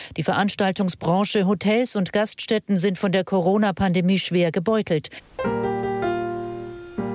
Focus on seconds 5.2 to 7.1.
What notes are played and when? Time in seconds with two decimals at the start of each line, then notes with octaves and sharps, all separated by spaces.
5.39 C5
5.44 A#2 G3 A#4
5.63 G4
5.83 G4
6.02 F4
6.98 A#2 G3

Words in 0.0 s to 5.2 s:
Die Veranstaltungsbranche, Hotels und Gaststätten sind von der Corona-Pandemie schwer gebeutelt.